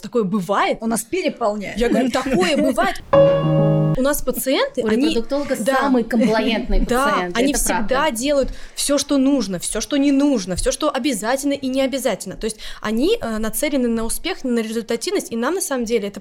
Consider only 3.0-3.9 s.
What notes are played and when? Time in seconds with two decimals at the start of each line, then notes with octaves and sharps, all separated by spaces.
3.13 D#3 C#5
3.28 D#3
3.43 D#3
3.58 G#3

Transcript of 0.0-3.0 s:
Такое бывает? У нас переполняет. Я говорю, такое бывает.